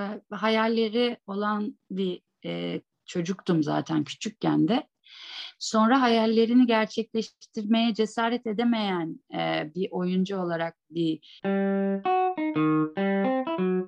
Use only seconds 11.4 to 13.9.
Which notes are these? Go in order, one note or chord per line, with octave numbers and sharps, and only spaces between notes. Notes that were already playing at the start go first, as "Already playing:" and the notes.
G3
F#4
D#4
D#3
G3
C4
E4
F#3